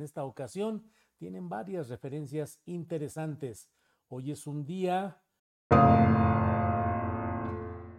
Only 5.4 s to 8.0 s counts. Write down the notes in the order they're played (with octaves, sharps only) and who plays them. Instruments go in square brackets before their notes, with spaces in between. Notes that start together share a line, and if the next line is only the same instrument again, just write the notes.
[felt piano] F#1 F2 A2 F5 D#6